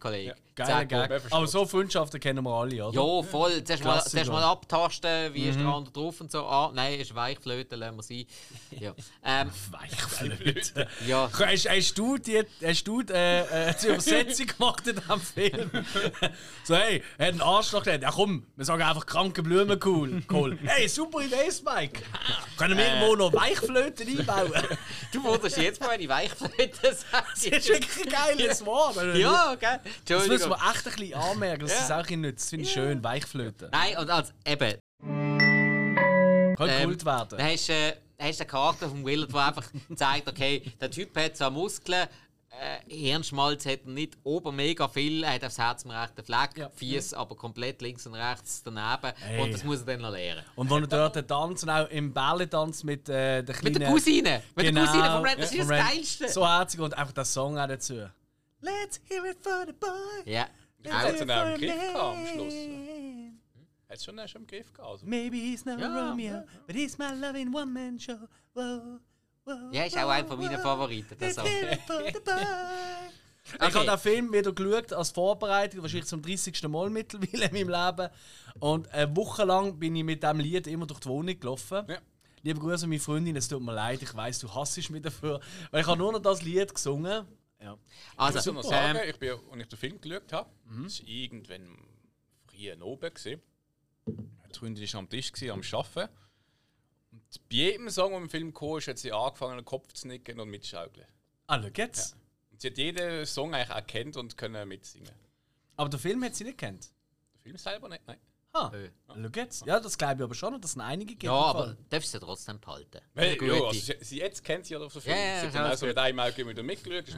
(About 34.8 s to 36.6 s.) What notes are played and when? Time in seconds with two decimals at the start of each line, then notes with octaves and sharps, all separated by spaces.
35.03 D3 G#3 D4
35.40 B6
35.97 F#3 C#5 B5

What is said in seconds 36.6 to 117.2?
Kann Kult werden. Dann hast du äh, hast den Charakter von Willard, der einfach zeigt, okay, der Typ hat zwar Muskeln, äh, Hirnschmalz hat er nicht oben mega viel, er hat aufs Herz einen rechten Fleck, Ja. Fies aber komplett links und rechts daneben. Hey. Und das muss er dann noch lernen. Und wenn er dort tanzt, auch im Ballet-Tanz mit äh, der kleinen... Mit der Cousine! Mit Genau. der Cousine von Ren, das Ja, ist das. Geilste! So herzig und einfach der Song auch dazu. Let's hear it for the boy. Ja. Hat Auch, es dann auch im Griff gehabt am Schluss? Hat es schon schon im Griff gehabt? Also, Maybe he's not Ja. Romeo, but he's my loving one-man-show. Ja, ist auch einer von meinen Favoriten, der Song. boy. Ich Okay. habe den Film wieder geschaut als Vorbereitung, wahrscheinlich zum 30. Mal mittlerweile in meinem Leben. Und eine Woche lang bin ich mit diesem Lied immer durch die Wohnung gelaufen. Ja. Liebe Grüße an meine Freundin, es tut mir leid, ich weiß, du hasst mich dafür, weil ich habe nur noch das Lied gesungen. Ja. ich muss Also, noch sagen, ähm, ich bin, als ich den Film geschaut habe, das war irgendwann früh oben. gewesen. Die Freundin war am Tisch, gewesen, am Arbeiten. Und bei jedem Song, der im Film kam, hat sie angefangen, den Kopf zu nicken und mitzuschaukeln. Ah, schau jetzt. Und sie hat jeden Song eigentlich erkannt und können mitsingen. Aber der Film hat sie nicht kennt. Der Film selber nicht, nein. Ah, Äh. schau jetzt. Ja, das glaube ich aber schon, dass es einige gibt. Ja, aber darfst du sie trotzdem behalten. Eine ja, also sie, sie jetzt kennt sie ja auf den Film. Ja, ja, sie ja, hat dann alles auch so mit einem Auge wieder mitgeschaut, ist